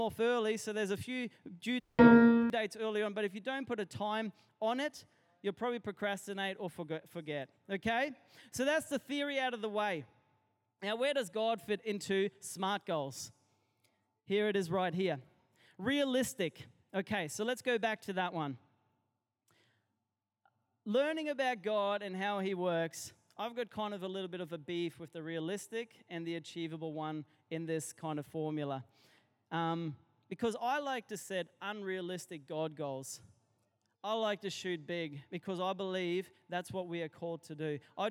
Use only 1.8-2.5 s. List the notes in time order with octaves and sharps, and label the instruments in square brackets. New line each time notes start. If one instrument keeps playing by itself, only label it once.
[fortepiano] A#3